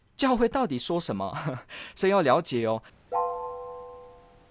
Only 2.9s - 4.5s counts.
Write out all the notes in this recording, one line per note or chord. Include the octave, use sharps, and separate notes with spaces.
B4 F5 G5 A5 C6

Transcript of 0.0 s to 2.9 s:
教会到底说什么？所以要了解哦。